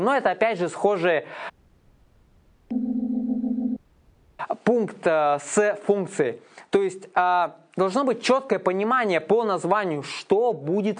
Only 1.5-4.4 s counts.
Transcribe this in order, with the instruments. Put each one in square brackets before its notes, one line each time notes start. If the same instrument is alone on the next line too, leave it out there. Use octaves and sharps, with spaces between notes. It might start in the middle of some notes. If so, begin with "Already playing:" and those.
[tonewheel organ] A3 B3 C4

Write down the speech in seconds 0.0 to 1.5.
но это опять же схожий